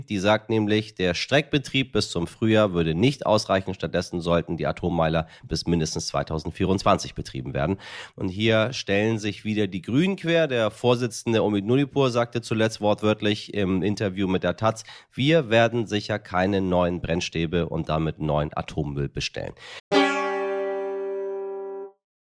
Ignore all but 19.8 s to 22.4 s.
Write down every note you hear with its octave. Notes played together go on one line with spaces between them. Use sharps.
G3 C#4 G4